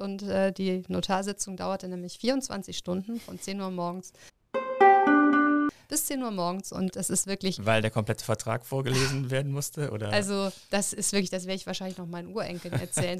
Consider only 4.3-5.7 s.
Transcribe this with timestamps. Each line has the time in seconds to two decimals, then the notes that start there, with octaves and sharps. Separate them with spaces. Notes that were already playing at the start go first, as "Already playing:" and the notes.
4.54 C5
4.80 G4
5.07 D4
5.33 D4